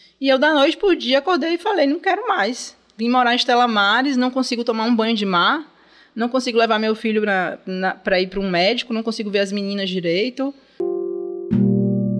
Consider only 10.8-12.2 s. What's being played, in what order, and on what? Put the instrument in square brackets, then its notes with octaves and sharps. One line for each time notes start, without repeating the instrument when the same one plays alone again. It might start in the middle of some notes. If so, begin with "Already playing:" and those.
Already playing: [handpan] F4 G4
B2 G3 A#3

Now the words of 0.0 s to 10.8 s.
E eu da noite por dia acordei e falei, não quero mais. Vim morar em Estela Mares, não consigo tomar um banho de mar, não consigo levar meu filho para ir para um médico, não consigo ver as meninas direito,